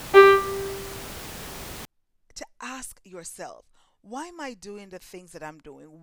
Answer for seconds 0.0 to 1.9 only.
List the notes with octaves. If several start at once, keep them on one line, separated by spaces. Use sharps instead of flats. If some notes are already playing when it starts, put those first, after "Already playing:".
G4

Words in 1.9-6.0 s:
to ask yourself, why am I doing the things that I'm doing?